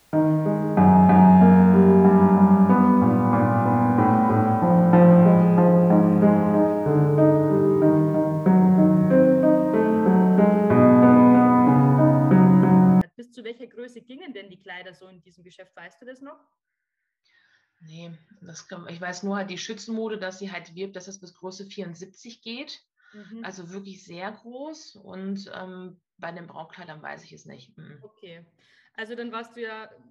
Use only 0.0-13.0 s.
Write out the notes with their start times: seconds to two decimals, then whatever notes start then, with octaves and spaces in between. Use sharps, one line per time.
0.13 D#3
0.46 G#3
0.77 F#2
1.09 F#2
1.41 A#3
1.73 G3
2.05 G2
2.37 G2
2.69 B3
3.02 A#2
3.33 A#2
3.65 B3
3.98 A2
4.29 A2
4.62 F3
4.93 F3
5.25 G#3
5.58 F3
5.90 G#2
6.22 G#3
6.54 D#4
6.86 D3
7.18 D#4
7.50 G3
7.82 D#3
8.14 D#3
8.46 F#3
8.78 D#3
9.10 C4
9.43 D#4
9.74 A3
10.06 F#3
10.38 G#3
10.70 B2
11.02 B3
11.35 B3
11.67 C#3
11.98 D#4
12.31 F#3
12.63 F#3